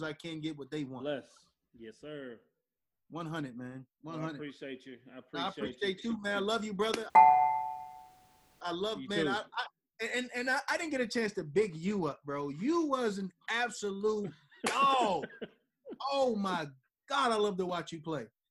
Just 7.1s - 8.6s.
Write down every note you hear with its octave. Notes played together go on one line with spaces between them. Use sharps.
F#5 A5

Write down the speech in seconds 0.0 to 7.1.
I can get what they want. Less, yes, sir. One hundred, man. One hundred. I appreciate you. I appreciate, I appreciate you. you. man. I love you, brother.